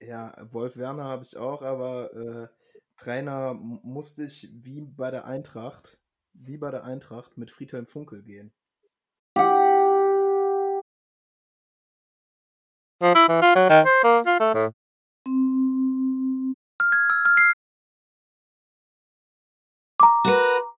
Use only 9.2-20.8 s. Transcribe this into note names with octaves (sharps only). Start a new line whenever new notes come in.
G4 F#5
F3
E4
E3
F4
F#3
D#3
C5
A#3
F4
A3
A2
C4
F6
G#6
E6
F6
C7
A#5 D6
F#4 A#4 B4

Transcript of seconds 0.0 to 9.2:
Ja, Wolf Werner habe ich auch, aber äh, Trainer musste ich wie bei der Eintracht, wie bei der Eintracht mit Friedhelm Funkel gehen.